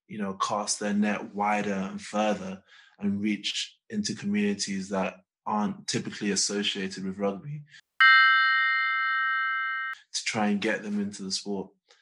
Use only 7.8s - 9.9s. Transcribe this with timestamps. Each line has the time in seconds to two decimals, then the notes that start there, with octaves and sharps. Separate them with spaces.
8.00 E6 G6 A#6 C7 F#7